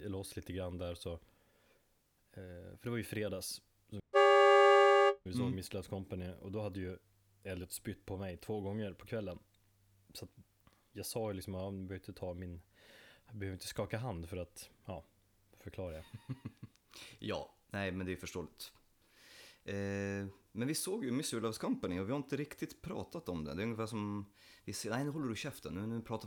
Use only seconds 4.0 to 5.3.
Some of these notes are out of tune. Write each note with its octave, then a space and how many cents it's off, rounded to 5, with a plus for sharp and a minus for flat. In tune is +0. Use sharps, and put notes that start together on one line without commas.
G4 +40 C#5 +30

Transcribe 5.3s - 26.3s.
vi såg Mm. Miss Loves Company och då hade ju Elliot spytt på mig två gånger på kvällen. Så jag sa ju liksom, ja, behöver inte ta min, jag behöver inte skaka hand för att, ja, förklara jag. Ja, nej men det är förståeligt. Eh, men vi såg ju Misery Loves Company och vi har inte riktigt pratat om det. Det är ungefär som, vi ser, nej nu håller du käften, nu, nu pratar